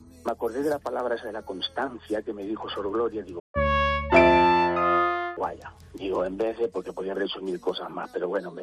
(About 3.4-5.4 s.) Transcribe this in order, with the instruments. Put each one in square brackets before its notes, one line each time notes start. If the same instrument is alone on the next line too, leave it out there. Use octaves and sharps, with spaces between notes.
[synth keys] D2 [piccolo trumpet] C#5
[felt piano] F2 E5 D7 [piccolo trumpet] A5
[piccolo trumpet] F4 [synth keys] D#6